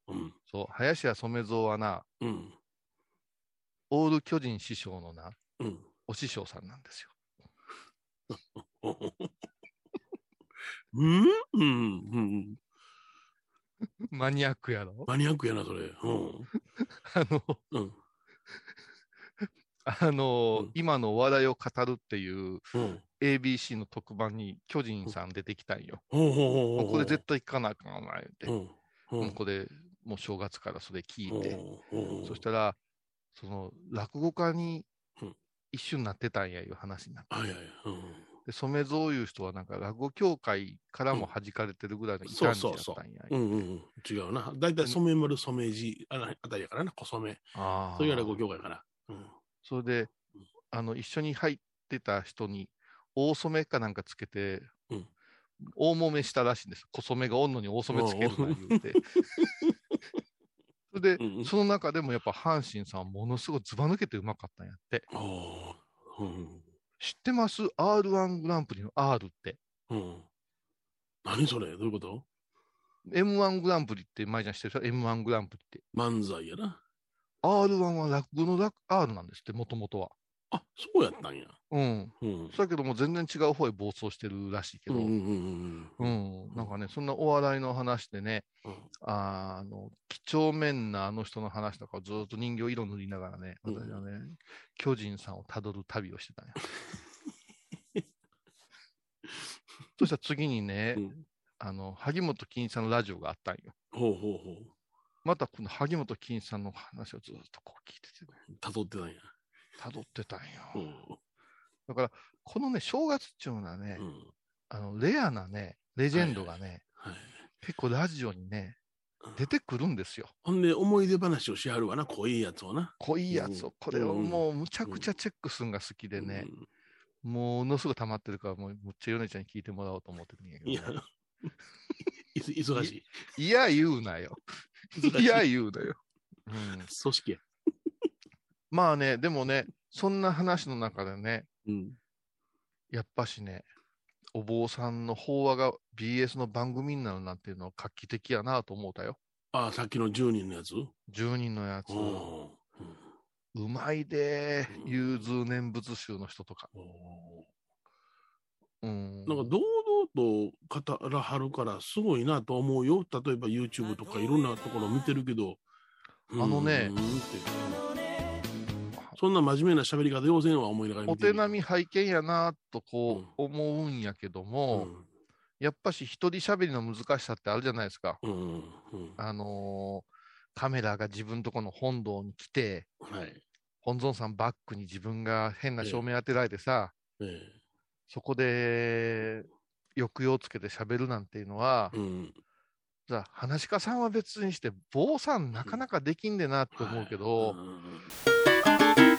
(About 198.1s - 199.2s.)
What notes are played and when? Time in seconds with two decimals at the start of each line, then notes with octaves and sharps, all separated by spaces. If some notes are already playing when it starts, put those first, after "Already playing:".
198.27 A#4
198.46 E4 F#4 D5
198.65 G#3 D4
198.79 A3 D4 G#4 A4
198.97 C4 D#4 E4 A#4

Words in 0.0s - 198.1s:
うん。そう、林家染蔵はな、うん。オール巨人師匠のな、うん。お師匠さんなんですよ。うん？うんうん。マニアックやろ？マニアックやな、それ。うん。あの、うん。あの、うん今のお笑いを語るっていううん。ABC の特番に巨人さん出てきたんよ。ほうほうほうほう。もうこれ絶対行かなあかんわ、言。うん。うん。もうこれ、もう正月からそれ聞いて。うん、そしたら、その、落語家にうん一瞬なってたんや、いう話になって。で、染蔵いう人はなんか落語協会からも弾かれてるぐらいの異端児だったんや。うんうんうん。違うな。だいたい染丸染地あのあたりやからな、小染。ああ。そういうようなご業界から。うん。それでうん、あの、一緒に入ってた人に、大染めかなんかつけて、うん大揉めしたらしいんです。小染めがおんのに大染めつけるな言うて。それで、その中でもやっぱ阪神さんはものすごいずば抜けてうまかったんやって。ああ。うん。知ってます ?R1 グランプリの R って。うん。何それ？どういうこと？M1 グランプリって前じゃん知ってるでしょ ?M1 グランプリって。漫才やな。R1 は落語の落 R なんですって、もともとは。あ、そうやったんや。うん。うん。だけども全然違う方へ暴走してるらしいけど。うんうんうんうん。うん。なんかね、そんなお笑いの話でね、うんあの、几帳面なあの人の話とかをずっと人形色塗りながらね、うん私はね、巨人さんを辿る旅をしてたんや。そしたら次にね、うんあの、萩本欽一さんのラジオがあったんよ。ほうほうほまたこの萩本欽一さんの話をずっとこう聞いててね、う。辿ってたんや。辿ってたんよ。うん。だから、このね、正月っていうのはね、うん。あの、レアなね、レジェンドがね、はい。結構ラジオにね、出てくるんですよ。ほんで、思い出話をしはるわな、濃いやつをな。濃いやつうんを、これをもうむちゃくちゃチェックするのが好きでね、ものすぐ溜まってるから、もうむっちゃヨネちゃんに聞いてもらおうと思ってるんやけど、ね。、いす忙しい。いや、言うなよ。いや、言うなよ。うん、組織や。まあね、でもね、そんな話の中でね、うん。やっぱしね、お坊さんの法話が BS の番組になるなんていうのは画期的やなと思ったよ。ああ、さっきの10人のやつ？10人のやつ。うまいでうん融通念仏宗の人とか。うん。なんか堂々と語らはるからすごいなと思うよ。例えば YouTube とかいろんなところ見てるけど。あのねうんそんな真面目な喋り方要せんは思いながらお手並み拝見やなとこう思うんやけども、うんやっぱし一人喋りの難しさってあるじゃないですか。うんうんあのーカメラが自分とこの本堂に来て、はい。本尊さんバックに自分が変な照明当てられてさ、えそこで抑揚つけて喋るなんていうのはえ、うん。じゃあ、話し家さんは別にして、坊さんなかなかできんでなって思うけど、うん